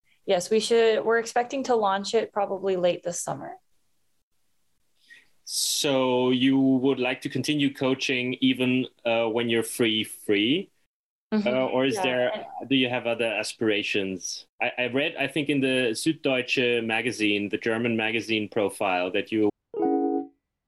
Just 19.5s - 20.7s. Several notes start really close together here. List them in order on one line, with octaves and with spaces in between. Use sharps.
A#4 G#4 E4 F#5 C#4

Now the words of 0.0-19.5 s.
Yes, we should. We're expecting to launch it probably late this summer. So you would like to continue coaching even uh, when you're free, free, mm-hmm. uh, or is yeah. there? Do you have other aspirations? I, I, read, I think, in the Süddeutsche magazine, the German magazine profile, that you